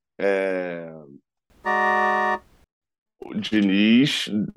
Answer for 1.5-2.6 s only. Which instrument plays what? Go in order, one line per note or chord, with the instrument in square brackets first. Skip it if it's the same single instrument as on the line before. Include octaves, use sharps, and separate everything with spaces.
[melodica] G#3 F#4 D5 A#5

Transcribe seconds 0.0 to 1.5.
é,